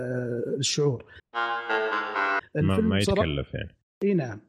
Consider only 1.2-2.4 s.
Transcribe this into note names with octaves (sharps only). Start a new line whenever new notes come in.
A#2
A2
G#2
G2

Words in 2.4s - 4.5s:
ما, ما يتكلف يعني. إي نعم.